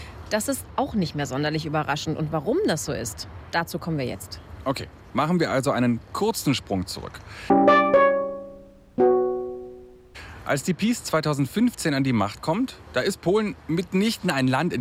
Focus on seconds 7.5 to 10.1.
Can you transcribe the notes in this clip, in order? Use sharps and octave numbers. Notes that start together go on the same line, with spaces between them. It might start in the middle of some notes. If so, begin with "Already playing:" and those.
Already playing: G3 C#4 E4 G4
D5
C#5
B3 F#4